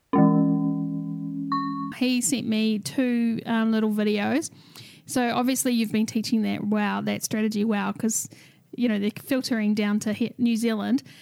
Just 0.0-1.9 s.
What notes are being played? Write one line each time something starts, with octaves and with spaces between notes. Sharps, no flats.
E3 G#3 C#4
C#6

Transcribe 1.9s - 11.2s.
He sent me two um, little videos. So obviously you've been teaching that wow, that strategy wow, because you know they're filtering down to New Zealand.